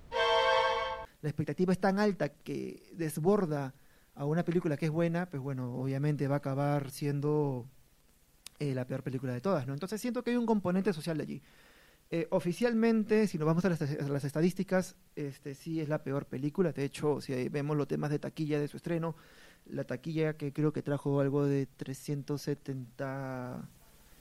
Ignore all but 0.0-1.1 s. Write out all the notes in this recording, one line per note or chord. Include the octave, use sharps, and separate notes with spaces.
A#4 C5 E5 A5 C#6 G6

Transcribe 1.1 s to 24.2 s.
la expectativa es tan alta que desborda a una película que es buena, pues bueno, obviamente va a acabar siendo eh, la peor película de todas, ¿no? Entonces siento que hay un componente social allí. Eh, oficialmente, si nos vamos a las, a las, estadísticas, este sí es la peor película. De hecho, si vemos los temas de taquilla de su estreno, la taquilla que creo que trajo algo de 370